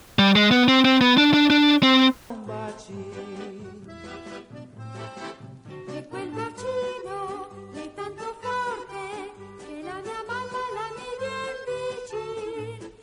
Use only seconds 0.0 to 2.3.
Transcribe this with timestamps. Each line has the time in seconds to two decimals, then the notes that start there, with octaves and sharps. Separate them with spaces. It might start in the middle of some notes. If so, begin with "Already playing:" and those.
0.19 G3
0.36 G#3
0.51 B3
0.68 C4
0.85 C4
1.01 B3
1.17 D4
1.34 D4
1.50 D4
1.83 C4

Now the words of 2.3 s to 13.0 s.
un bacino.